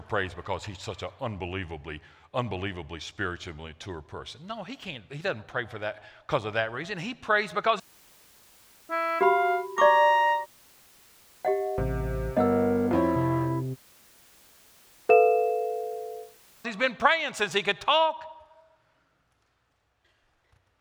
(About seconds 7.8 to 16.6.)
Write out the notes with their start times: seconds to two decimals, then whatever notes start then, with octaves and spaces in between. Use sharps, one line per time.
8.91 E4
9.21 F#4 G4 F5 B5
9.78 D5 A#5 C#6 D6
11.45 G4 D#5 F#5
11.78 A1 C3
12.37 G1 B3 A#4 D#5 F#5 E6
12.91 F2 C4 E4 C#5
13.16 C3
15.09 A4 B4 F5 E7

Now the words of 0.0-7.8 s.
prays because he's such an unbelievably, unbelievably spiritually mature person. No, he can't, he doesn't pray for that because of that reason. He prays because